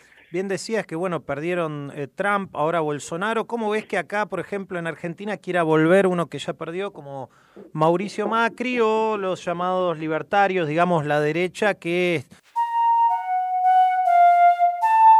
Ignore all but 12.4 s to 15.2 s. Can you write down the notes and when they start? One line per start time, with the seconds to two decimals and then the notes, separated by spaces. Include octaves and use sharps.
12.56 A#5
13.10 F#5
13.63 F#5
14.06 F5
14.82 A5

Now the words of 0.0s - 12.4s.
Bien decías que, bueno, perdieron eh, Trump, ahora Bolsonaro. ¿Cómo ves que acá, por ejemplo, en Argentina quiera volver uno que ya perdió, como Mauricio Macri o los llamados libertarios, digamos, la derecha, que